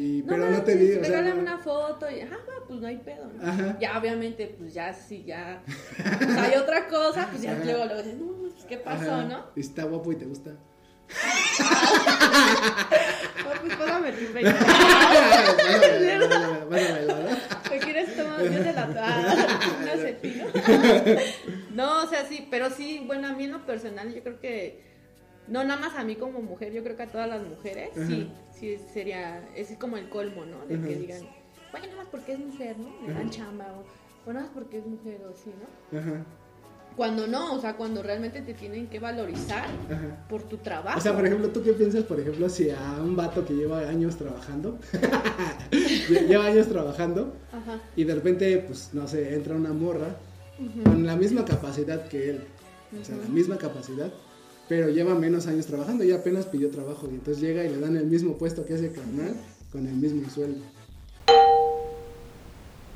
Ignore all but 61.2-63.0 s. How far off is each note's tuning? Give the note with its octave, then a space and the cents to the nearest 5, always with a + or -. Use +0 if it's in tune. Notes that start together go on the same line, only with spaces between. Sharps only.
A#4 +15 G5 +0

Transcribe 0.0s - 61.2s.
y- no pero no te digo, o sea, no- una foto y, ajá, pues no hay pedo, ¿no? Ajá. Ya, obviamente, pues ya, si ya pues, hay otra cosa, pues ya Ajá. luego, luego dices, no, pues, ¿qué pasó, Ajá. no? Y está guapo y te gusta. No, pues póngame tu pecho. ¿Te quieres tomar la ah, acetino? No, o sea, sí, pero sí, bueno, a mí en lo personal, yo creo que, no nada más a mí como mujer, yo creo que a todas las mujeres, sí, sí sería, es como el colmo, ¿no? De que digan, bueno, nada más porque es mujer, ¿no? Le dan chamba, o, o nada más porque es mujer, o así, ¿no? Ajá, Cuando no, o sea, cuando realmente te tienen que valorizar ajá. por tu trabajo. O sea, por ejemplo, ¿tú qué piensas, por ejemplo, si a un vato que lleva años trabajando, lle- lleva años trabajando, Ajá. y de repente, pues, no sé, entra una morra con la misma capacidad que él, o sea, la misma capacidad, pero lleva menos años trabajando y apenas pidió trabajo, y entonces llega y le dan el mismo puesto que ese carnal con el mismo sueldo.